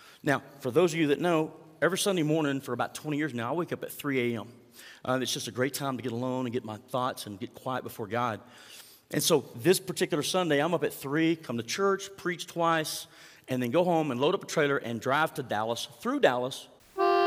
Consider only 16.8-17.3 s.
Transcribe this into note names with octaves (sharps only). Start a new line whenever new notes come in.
F4 G4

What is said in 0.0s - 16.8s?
Now, for those of you that know, every Sunday morning for about 20 years now, I wake up at 3 a.m. Uh, it's just a great time to get alone and get my thoughts and get quiet before God. And so this particular Sunday, I'm up at 3, come to church, preach twice, and then go home and load up a trailer and drive to Dallas, through Dallas,